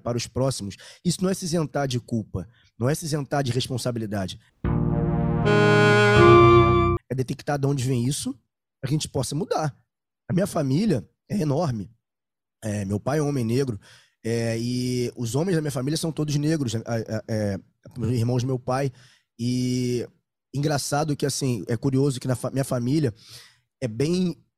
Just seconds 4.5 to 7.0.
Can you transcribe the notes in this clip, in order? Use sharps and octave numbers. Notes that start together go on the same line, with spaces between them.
D#1 A#1 A#2
D#3 G#3
B1 F#2 B2 F4 D6